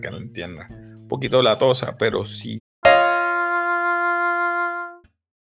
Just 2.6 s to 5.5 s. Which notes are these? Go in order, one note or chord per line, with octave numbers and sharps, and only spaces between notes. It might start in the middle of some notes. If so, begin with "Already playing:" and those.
F4 C#5 D#5 F5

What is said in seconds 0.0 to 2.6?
que lo entiendan un poquito latosa, pero si